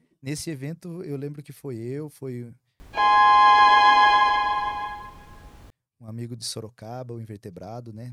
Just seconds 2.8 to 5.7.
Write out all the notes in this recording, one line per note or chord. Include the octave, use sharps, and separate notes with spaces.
G#5 C6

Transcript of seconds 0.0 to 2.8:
Nesse evento, eu lembro que foi eu, foi